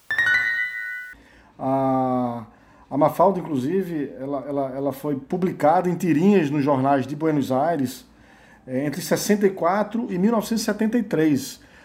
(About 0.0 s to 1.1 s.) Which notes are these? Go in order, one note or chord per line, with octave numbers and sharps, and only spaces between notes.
A6
A#6
F#6
B6